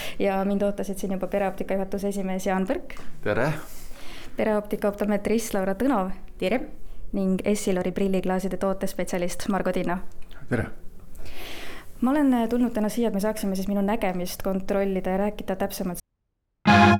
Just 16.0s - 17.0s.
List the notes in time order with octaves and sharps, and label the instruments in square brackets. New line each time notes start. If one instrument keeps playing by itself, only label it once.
[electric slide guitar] G2 C#3 G#3 [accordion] F4 G#5